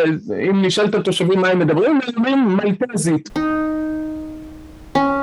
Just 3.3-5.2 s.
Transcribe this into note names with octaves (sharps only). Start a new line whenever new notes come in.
D#4
C#4